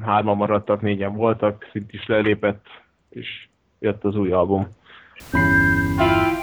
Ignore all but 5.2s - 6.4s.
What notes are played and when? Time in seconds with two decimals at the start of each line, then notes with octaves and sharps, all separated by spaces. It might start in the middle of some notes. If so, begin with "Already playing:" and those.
5.34 G1 E2 C#4 B5 G6 C7
5.98 E4 F4 G5